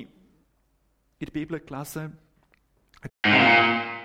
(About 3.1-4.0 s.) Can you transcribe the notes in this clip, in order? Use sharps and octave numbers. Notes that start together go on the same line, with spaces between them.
G#2
C3
A#2